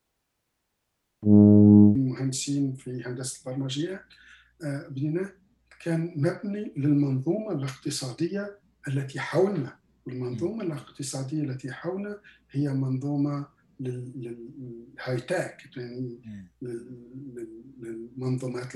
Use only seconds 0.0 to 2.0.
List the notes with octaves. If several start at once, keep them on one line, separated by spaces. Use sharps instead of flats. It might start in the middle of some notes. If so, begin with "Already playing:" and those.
G#2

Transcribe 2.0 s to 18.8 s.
المهندسين في هندسة البرمجيات آه، بناء كان مبني للمنظومة الاقتصادية التي حولنا. والمنظومة الاقتصادية التي حولنا هي منظومة للهاي تك يعني للمنظومات